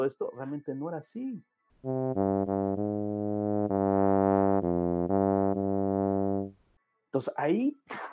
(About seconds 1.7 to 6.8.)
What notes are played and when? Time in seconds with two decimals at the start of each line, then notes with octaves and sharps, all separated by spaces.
1.85 C3
2.15 G2
2.46 G2
2.77 G#2
3.70 G2
4.62 F2
5.09 G2
5.55 G2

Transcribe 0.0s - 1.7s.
esto, realmente no era así.